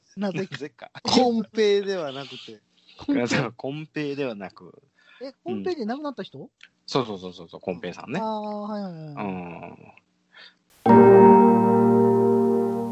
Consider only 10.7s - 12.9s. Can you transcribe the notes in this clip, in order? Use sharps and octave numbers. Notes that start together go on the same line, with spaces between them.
A#2 G3 G5 A#5